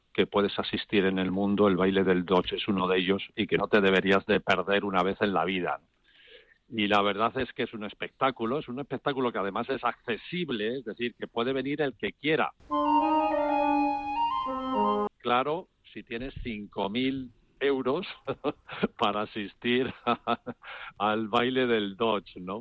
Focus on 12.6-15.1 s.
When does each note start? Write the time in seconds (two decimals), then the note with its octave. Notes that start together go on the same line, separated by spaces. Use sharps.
12.70 D4 C6
12.85 A#5
12.99 D#4 G#5
13.09 A#5
13.20 G#5
13.28 D4 D#5
13.38 F5
13.49 G#5
13.58 D4
14.16 A#5
14.30 C6
14.45 C4
14.58 C6
14.74 G#3 A#5
14.84 C6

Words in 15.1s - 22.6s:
Claro, si tienes 5.000 euros para asistir al baile del Dodge, ¿no?